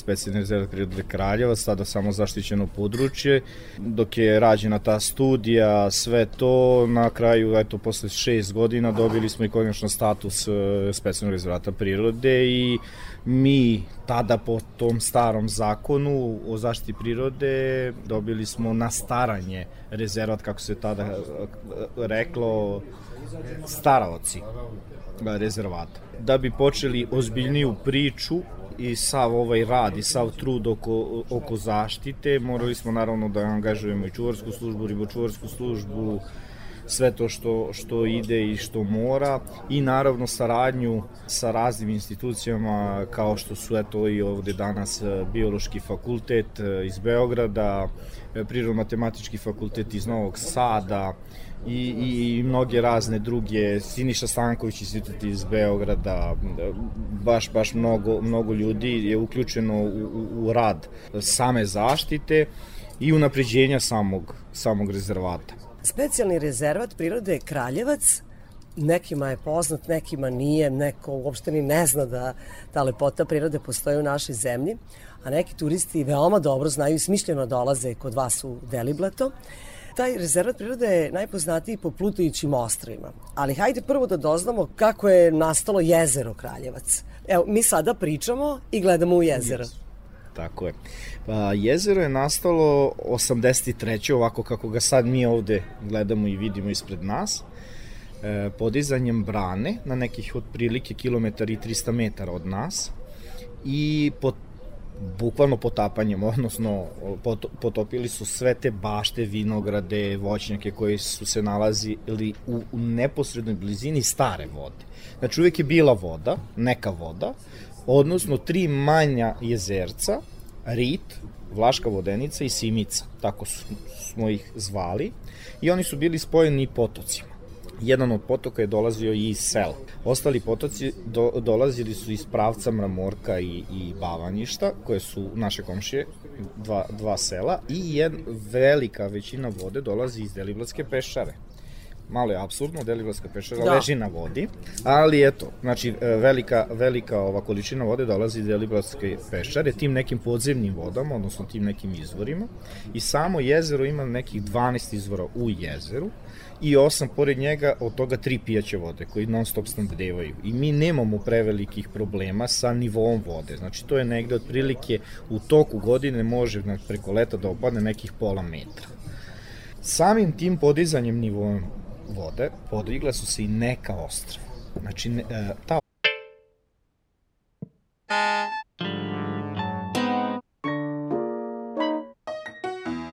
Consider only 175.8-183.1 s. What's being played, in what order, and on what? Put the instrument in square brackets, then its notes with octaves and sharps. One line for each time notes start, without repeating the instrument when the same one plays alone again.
[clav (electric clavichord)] A4 C5 D5
[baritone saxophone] G#3 [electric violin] A5
[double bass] G#2 [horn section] D3 [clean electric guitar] F3 G3
[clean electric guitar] F#2 A5 [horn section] F#3
[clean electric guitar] G#3 C4 [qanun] B3 [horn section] D#4 F#5
[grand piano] D3 D5 A#6 [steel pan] C#6
[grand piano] A#3 G#4 D5 [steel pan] F4
[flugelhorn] D#4 [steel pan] C#5 B5
[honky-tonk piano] D#5
A#6
F#4
E2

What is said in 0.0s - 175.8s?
specijalne rezerve prirode Kraljeva, sada samo zaštićeno područje. Dok je rađena ta studija, sve to, na kraju, eto, posle šest godina dobili smo i konačno status e, specijalnog rezervata prirode i mi tada po tom starom zakonu o zaštiti prirode dobili smo na staranje rezervat, kako se tada e, reklo, staraoci rezervata. Da bi počeli ozbiljniju priču i sav ovaj rad i sav trud oko, oko zaštite, morali smo naravno da angažujemo i čuvarsku službu, ribočuvarsku službu, sve to što, što ide i što mora. I naravno saradnju sa raznim institucijama kao što su eto i ovde danas e, biološki fakultet e, iz Beograda, e, prirodno-matematički fakultet iz Novog Sada i, i, i mnoge razne druge, Siniša Stanković institut iz Beograda, baš, baš mnogo, mnogo ljudi je uključeno u, u, rad same zaštite i unapređenja samog, samog rezervata. Specijalni rezervat prirode Kraljevac nekima je poznat, nekima nije, neko uopšte ni ne zna da ta lepota prirode postoji u našoj zemlji, a neki turisti veoma dobro znaju i smišljeno dolaze kod vas u Deliblato. Taj rezervat prirode je najpoznatiji po plutajućim ostrovima. Ali hajde prvo da doznamo kako je nastalo jezero Kraljevac. Evo, mi sada pričamo i gledamo u jezero. Yes. Tako je. Pa, jezero je nastalo 83. ovako kako ga sad mi ovde gledamo i vidimo ispred nas, e, podizanjem brane na nekih otprilike kilometar i 300 metara od nas i pot, bukvalno potapanjem, odnosno pot, potopili su sve te bašte, vinograde, voćnjake koji su se nalazili u, u neposrednoj blizini stare vode. Znači uvek je bila voda, neka voda, odnosno tri manja jezerca, Rit, Vlaška vodenica i Simica, tako smo ih zvali, i oni su bili spojeni potocima. Jedan od potoka je dolazio i iz sela. Ostali potoci do, dolazili su iz pravca Mramorka i, i Bavanjišta, koje su naše komšije, dva, dva sela, i jedna velika većina vode dolazi iz Deliblatske pešare malo je absurdno, Deliblatska pešara da. leži na vodi, ali eto, znači e, velika, velika ova količina vode dolazi iz Deliblatske pešare, tim nekim podzemnim vodama, odnosno tim nekim izvorima i samo jezero ima nekih 12 izvora u jezeru i osam pored njega, od toga tri pijaće vode koji non stop snabdevaju i mi nemamo prevelikih problema sa nivom vode, znači to je negde otprilike u toku godine može preko leta da opadne nekih pola metra. Samim tim podizanjem nivoa vode podigla su se i neka ostrava. Znači, e, ta